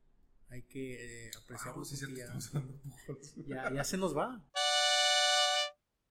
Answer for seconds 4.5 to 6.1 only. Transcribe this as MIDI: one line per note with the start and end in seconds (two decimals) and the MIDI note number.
4.57 5.64 74
4.57 5.64 78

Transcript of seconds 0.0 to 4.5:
Hay que eh, ah, apreciarlos sí, ya, ya, ya se nos va.